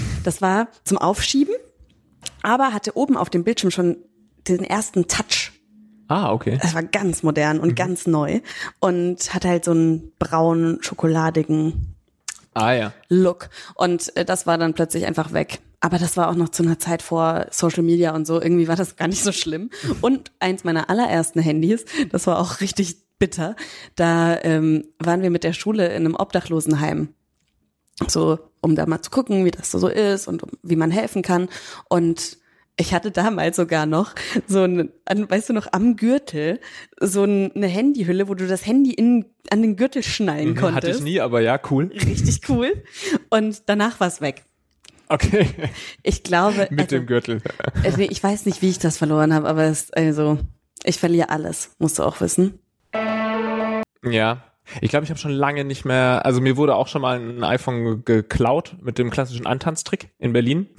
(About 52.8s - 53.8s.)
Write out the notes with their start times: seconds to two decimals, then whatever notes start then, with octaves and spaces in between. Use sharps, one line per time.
52.94 A3 E5
53.08 E5
53.34 A#4
53.47 D5
53.60 E5